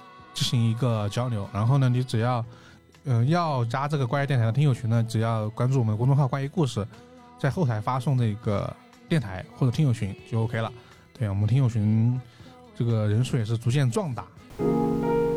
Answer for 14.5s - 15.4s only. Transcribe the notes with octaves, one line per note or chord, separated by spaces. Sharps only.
C#3 E3 A#3 F4 G#4
G#4
A#4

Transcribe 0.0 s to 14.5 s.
进行一个交流。然后呢，你只要嗯、要加这个怪异电台的听友群呢，只要关注我们公众号“怪异故事”，在后台发送这个 电台或者听友群就 OK 了。对我们听友群这个人数也是逐渐壮大。